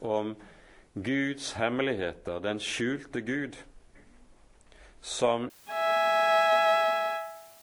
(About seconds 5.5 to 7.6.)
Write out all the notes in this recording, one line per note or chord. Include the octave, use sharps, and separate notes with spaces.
E5 G#5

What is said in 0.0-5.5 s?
om Guds hemmeligheter, den skjulte Gud, som